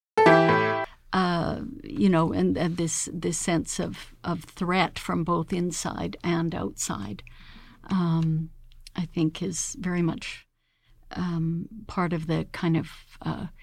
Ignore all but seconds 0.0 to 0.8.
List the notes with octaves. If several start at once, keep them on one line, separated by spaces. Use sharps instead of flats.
A4
E3 E4 G4
A2